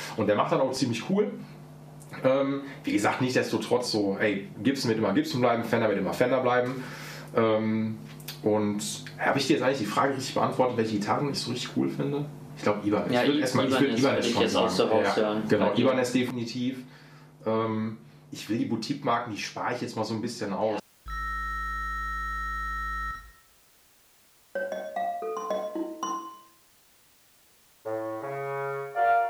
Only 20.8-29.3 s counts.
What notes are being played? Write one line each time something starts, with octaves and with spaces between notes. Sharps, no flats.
G#1 E6 A#6
C#5
D#5
F5
A4
C6
D#5
E4
C6
A2
C#3
F#4 A#4 D5 F5